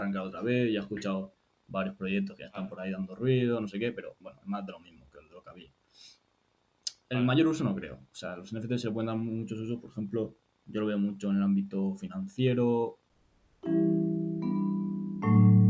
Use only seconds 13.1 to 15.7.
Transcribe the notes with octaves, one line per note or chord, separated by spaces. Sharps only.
E3 G3 C#4 E4 G4
G3 B3 D4
A2 F#3 A3 D4